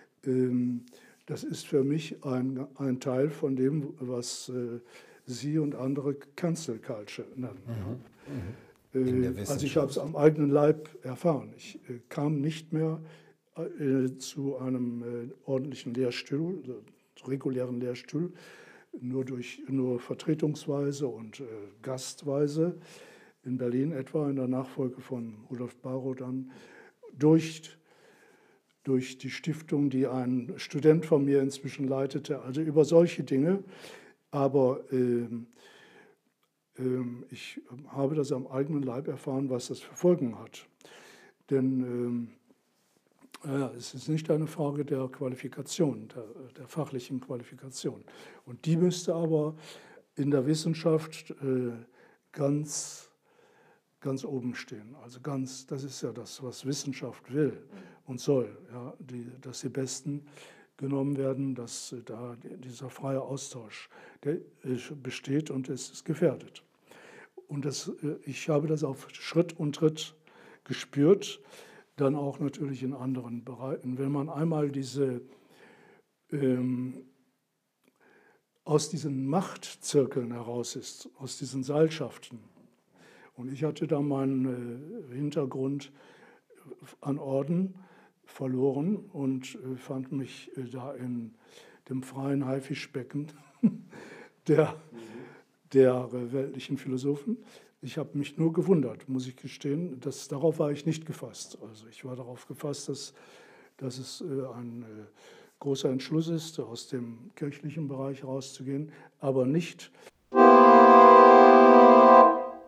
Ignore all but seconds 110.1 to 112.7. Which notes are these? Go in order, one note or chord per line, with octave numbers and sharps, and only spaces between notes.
A#3 B3 E4 G4 C5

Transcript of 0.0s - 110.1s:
ähm, das ist für mich ein, ein Teil von dem, was Sie und andere Cancel Culture nennen. Mhm. Mhm. Also ich habe es am eigenen Leib erfahren. Ich kam nicht mehr zu einem ordentlichen Lehrstuhl, regulären Lehrstuhl, nur, durch, nur vertretungsweise und äh, gastweise, in Berlin etwa, in der Nachfolge von Rudolf Barrow dann, durch, durch die Stiftung, die ein Student von mir inzwischen leitete, also über solche Dinge. Aber äh, äh, ich habe das am eigenen Leib erfahren, was das für Folgen hat. Denn ähm, ja, es ist nicht eine Frage der Qualifikation, der, der, fachlichen Qualifikation. Und die müsste aber in der Wissenschaft äh, ganz, ganz oben stehen. Also ganz, das ist ja das, was Wissenschaft will und soll, ja, die, dass die Besten genommen werden, dass da dieser freie Austausch der besteht und es ist gefährdet. Und das, ich habe das auf Schritt und Tritt gespürt, dann auch natürlich in anderen Bereichen. Wenn man einmal diese ähm, aus diesen Machtzirkeln heraus ist, aus diesen Seilschaften. Und ich hatte da meinen äh, Hintergrund an Orden verloren und äh, fand mich äh, da in dem freien Haifischbecken der, der weltlichen Philosophen. Ich habe mich nur gewundert, muss ich gestehen. dass darauf war ich nicht gefasst. Also ich war darauf gefasst, dass, dass es ein großer Entschluss ist, aus dem kirchlichen Bereich rauszugehen, aber nicht,